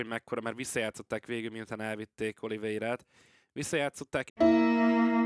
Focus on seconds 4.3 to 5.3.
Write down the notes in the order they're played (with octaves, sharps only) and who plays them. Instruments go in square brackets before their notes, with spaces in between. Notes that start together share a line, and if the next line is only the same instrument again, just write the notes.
[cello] A#3 [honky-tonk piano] E4